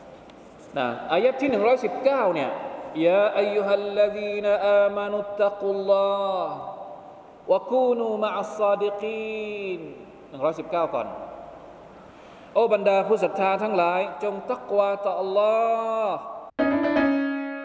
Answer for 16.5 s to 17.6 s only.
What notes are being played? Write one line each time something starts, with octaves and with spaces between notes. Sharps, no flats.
C#4 D#4
D4 E4
D4 E4
C#4 D#4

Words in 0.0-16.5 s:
นะอายัดที่หนึ่งร้อยสิบเก้าเนี่ยยาอายุฮัลลดีนอามานุตตะกุลลอฮ์วะคูนูมะอัสซาดิกีนหนึ่งร้อยสิบเก้าก่อน โอ้บรรดาผู้ศรัทธาทั้งหลาย จงตักวาต่อ Allah